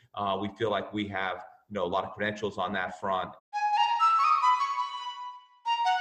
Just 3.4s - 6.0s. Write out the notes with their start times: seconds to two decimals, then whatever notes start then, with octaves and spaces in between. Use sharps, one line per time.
3.53 G#5
3.72 G#5
3.77 A#5
4.00 E6
4.19 C#6
4.24 D#6
4.42 B5
4.59 C#6
4.77 B5
5.66 A#5
5.85 F#5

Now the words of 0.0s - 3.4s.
Uh, we feel like we have you know a lot of credentials on that front,